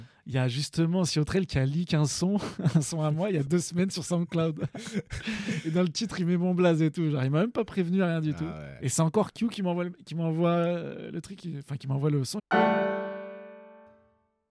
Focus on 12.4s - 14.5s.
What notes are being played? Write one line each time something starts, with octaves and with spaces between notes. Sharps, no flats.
G3 A3 F#5 F#6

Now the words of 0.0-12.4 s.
Il y a justement Siotrel qui a leak un son, un son à moi, il y a deux semaines sur SoundCloud. et dans le titre, il met mon blaze et tout. Genre, il m'a même pas prévenu, rien du Ah tout. ouais. Et c'est encore Q qui m'envoie le, euh, le truc, enfin qui m'envoie le son.